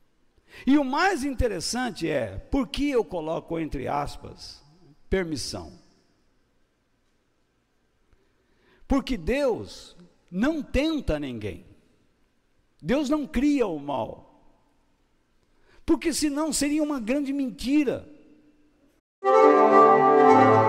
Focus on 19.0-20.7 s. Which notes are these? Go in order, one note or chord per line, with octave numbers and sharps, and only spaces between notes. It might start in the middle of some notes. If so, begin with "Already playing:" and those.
C4 G4
A4
D3 G4
A3 A4
D3 G4
C4
D3
C4 G4
A4
A2
G4
A3 A4